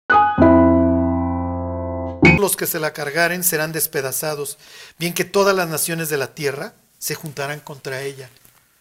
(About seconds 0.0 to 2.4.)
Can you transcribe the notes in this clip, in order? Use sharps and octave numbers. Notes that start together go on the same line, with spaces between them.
G#5 D#6 F#6
F2 E4
D#2 F3 C#7 D#7